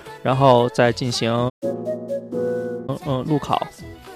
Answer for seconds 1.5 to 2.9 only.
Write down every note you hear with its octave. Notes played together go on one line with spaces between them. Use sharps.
A#2 F3 G#3 B3 F#4 C#5
D#5
C#5
A#2 F3 G#3 B3 F#4 B4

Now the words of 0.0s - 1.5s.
然后再进行